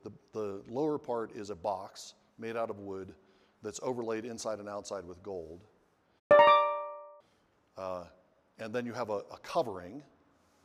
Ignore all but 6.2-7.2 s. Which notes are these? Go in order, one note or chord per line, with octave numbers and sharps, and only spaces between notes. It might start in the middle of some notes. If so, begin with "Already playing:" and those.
D5
A#5
D6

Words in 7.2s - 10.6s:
Uh, and then you have a, a covering